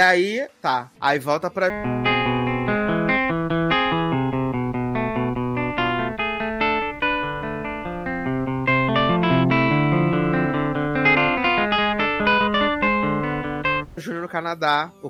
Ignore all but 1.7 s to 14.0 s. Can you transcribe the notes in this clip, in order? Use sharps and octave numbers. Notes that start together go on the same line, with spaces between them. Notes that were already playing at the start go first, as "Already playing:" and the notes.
Already playing: G#3
B2
C4 G#4
B2
C4
G#3
E3
C4
E3
E3
C4 G#4
E3
C3
C3
B2
B2
A3
B2
B2
D4
B2 F4
A3
A3 G#4
A3
D4 A4
D4
D4 B4
D3
A3
D4
F3
C4
C3
C3
C3 C5
A3
D5
F3
E4
C3
A3 E4
D3
F3
D3
C4
D3
D3
C4
G#4
D4 F4
B3
F4
G#3
G#4
G#3
D4 A4
G#3
B4
G#3
D5
D4
G#3 C5
D3
B3
D3
D3 C5